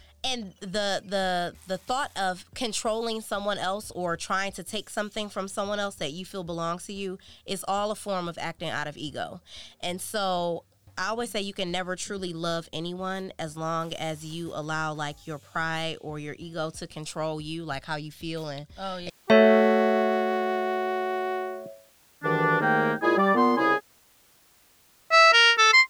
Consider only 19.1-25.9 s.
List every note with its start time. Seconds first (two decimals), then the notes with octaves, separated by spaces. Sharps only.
19.30 A3 F#4 C#5 E5
22.23 D2 G2 D#3 E3 D4
22.60 D#2 G#2 D#3 A3 A#3 G5
23.02 A#2 G#3 E4 F4 G#4
23.17 G3 D5
23.35 A#2 B3 C6
23.57 C2 C#3 E4 G#4
25.12 E5
25.33 A#4
25.58 A4
25.73 C6